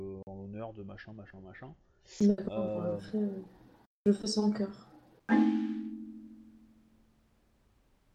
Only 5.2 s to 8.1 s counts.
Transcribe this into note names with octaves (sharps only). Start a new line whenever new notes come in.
A3 A#3 C4 D#4 E4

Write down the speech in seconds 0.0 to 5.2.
en l'honneur de machin machin machin. D'accord, je le fais sans cœur.